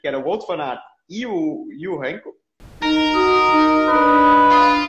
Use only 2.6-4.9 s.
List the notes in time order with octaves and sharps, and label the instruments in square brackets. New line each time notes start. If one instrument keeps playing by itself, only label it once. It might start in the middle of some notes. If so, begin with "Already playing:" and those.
[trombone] D#4 [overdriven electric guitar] A#4
[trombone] F#4 [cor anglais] D#5
[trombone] D#4
[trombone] D4 [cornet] B4
[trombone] D4 [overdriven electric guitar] F4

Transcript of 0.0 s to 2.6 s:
Que era o Wout van Aert e o, e o Henko.